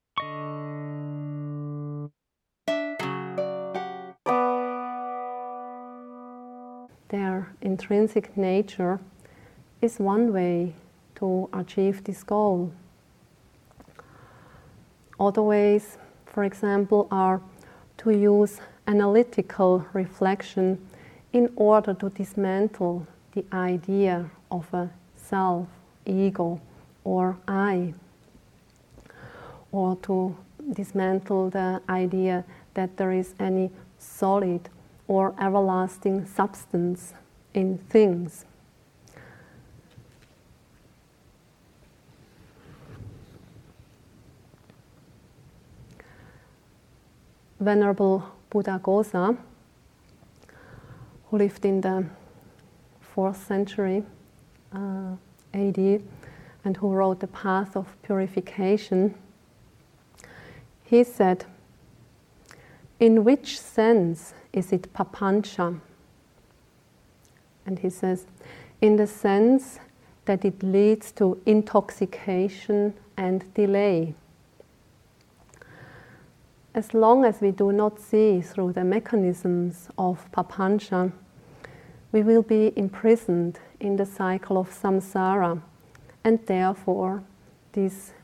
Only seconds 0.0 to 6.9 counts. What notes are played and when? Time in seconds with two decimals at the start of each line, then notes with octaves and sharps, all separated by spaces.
0.18 D3 D#5 C#6
2.68 D4 E5
2.99 C#3 F#3 G#4
3.38 D5
3.74 G4 F#5
4.26 B3 B4 D5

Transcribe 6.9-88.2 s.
their intrinsic nature is one way to achieve this goal. Other ways, for example, are to use analytical reflection in order to dismantle the idea of a self, ego, or I, or to dismantle the idea that there is any solid or everlasting substance in things. Venerable Buddhaghosa, who lived in the fourth century uh, AD and who wrote The Path of Purification, he said, In which sense is it papancha? And he says, In the sense that it leads to intoxication and delay as long as we do not see through the mechanisms of papancha, we will be imprisoned in the cycle of samsara, and therefore this